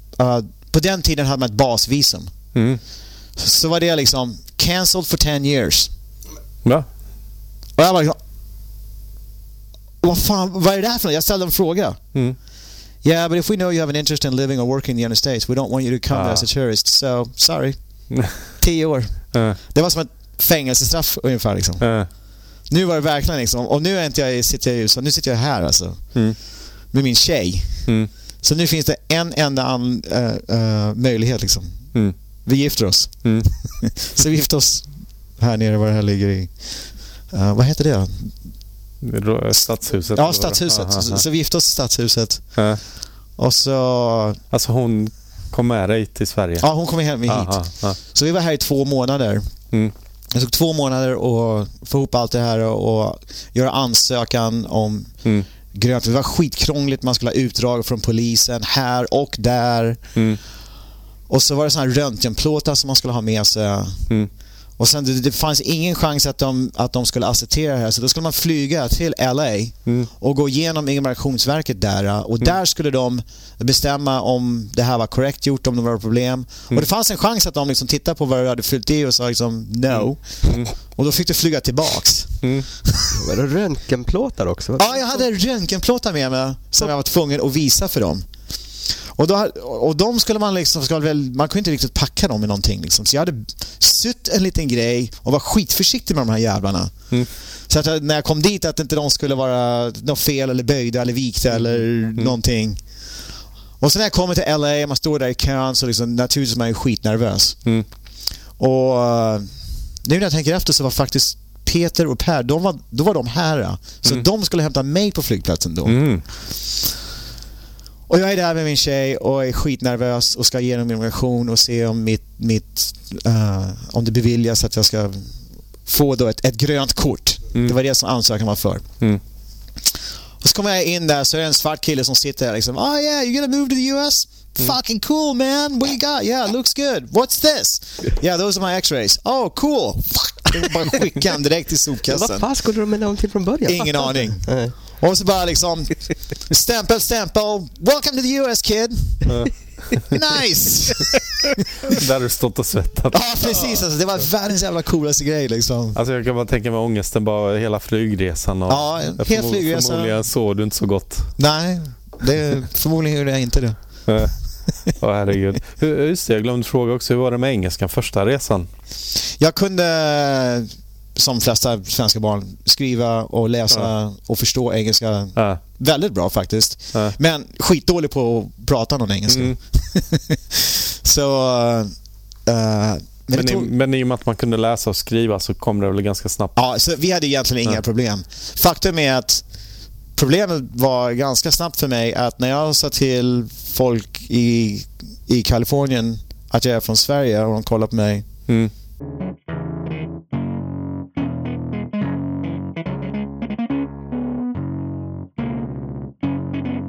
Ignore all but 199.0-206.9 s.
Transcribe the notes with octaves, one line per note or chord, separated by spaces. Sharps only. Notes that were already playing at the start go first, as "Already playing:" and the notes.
Already playing: D#2 C#3
F#3
E2 C#3 E3
E3
D#3
F#2 C#3 A#3
E2 B2 C#4
B3
G#3
G#3
F#2 C#3 F#3
E3
E3
C#2 C#3 F#3
F#3
G#3
A#3
G#3
A#3
C#2 C#3 C#4
B3
F#2 C#3
C#2 B2 A#3
F#2 C#3 C#4
C#4
B3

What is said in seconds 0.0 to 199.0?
Uh, på den tiden hade man ett basvisum. Mm. Så var det liksom cancelled for 10 years. Va? Och jag bara liksom, vad fan, vad är det här för något? Jag ställde en fråga. Mm. Yeah, but if we know you have an interest in living or working in the United States, we don't want you to come ah. as a tourist. So, sorry. Tio år. Uh. Det var som ett fängelsestraff ungefär liksom. Uh. Nu var det verkligen liksom, och nu är inte jag, sitter jag i USA, nu sitter jag här alltså. Mm. Med min tjej. Mm. Så nu finns det en enda an, uh, möjlighet liksom. Mm. Vi gifter oss. Mm. så vi gifter oss här nere var det här ligger i. Uh, vad heter det? Stadshuset? Ja, Stadshuset. Aha, aha. Så, vi gifte oss i Stadshuset. Äh. Och så... Alltså hon kom med dig till Sverige? Ja, hon kom hem hit. Aha, så vi var här i två månader. Mm. Det tog två månader att få ihop allt det här och, göra ansökan om mm. grönt. Det var skitkrångligt. Man skulle ha utdrag från polisen här och där. Mm. Och så var det såna här röntgenplåtar som man skulle ha med sig. Mm. Och sen det, det, fanns ingen chans att de, att de skulle acceptera det här. Så då skulle man flyga till LA mm. och gå igenom immigrationsverket där. Och mm. där skulle de bestämma om det här var korrekt gjort, om det var problem. Mm. Och det fanns en chans att de liksom tittade på vad du hade fyllt i och sa liksom no. Mm. Mm. Och då fick du flyga tillbaks. Mm. Var det röntgenplåtar också? Ja, jag hade röntgenplåtar med mig som jag var tvungen att visa för dem. Och, då, och de skulle man liksom, skulle väl, man kunde inte riktigt packa dem i någonting liksom. Så jag hade sytt en liten grej och var skitförsiktig med de här jävlarna. Mm. Så att när jag kom dit att inte de skulle vara något fel eller böjda eller vikta eller mm. någonting. Och sen när jag kommer till LA, man står där i kön så liksom, naturligtvis är man ju skitnervös. Mm. Och nu när jag tänker efter så var faktiskt Peter och Per, de var, då var de här. Så mm. de skulle hämta mig på flygplatsen då. Mm. Och jag är där med min tjej och är skitnervös och ska igenom immigration och se om, mitt, mitt, uh, om det beviljas att jag ska få då ett, ett grönt kort. Mm. Det var det som ansökan var för. Mm. Och så kommer jag in där så är det en svart kille som sitter där liksom. Oh yeah, you're gonna move to the US? Mm. Fucking cool man! What you got? Yeah, looks good. What's this? Yeah, those are my x-rays. Oh, cool! Fuck! Bara skicka han direkt till sopkassen. Vad fan skulle de med någonting från början? Ingen aning. Och så bara liksom stämpel, stämpel. Welcome to the US kid. nice! Där du stått och svettat. Ja, precis. Alltså, det var världens jävla coolaste grej liksom. Alltså jag kan bara tänka mig ångesten bara hela flygresan. Och ja, hela flygresan. Förmodligen sov du inte så gott. Nej, det, förmodligen gjorde jag inte det. Åh oh, herregud. Hur, just det, jag glömde fråga också. Hur var det med engelskan första resan? Jag kunde som flesta svenska barn, skriva och läsa ja. och förstå engelska ja. väldigt bra faktiskt. Ja. Men skitdålig på att prata någon engelska. Mm. så... Uh, men, tog... i, men i och med att man kunde läsa och skriva så kom det väl ganska snabbt? Ja, så vi hade egentligen inga problem. Faktum är att problemet var ganska snabbt för mig att när jag sa till folk i, i Kalifornien att jag är från Sverige och de kollade på mig mm.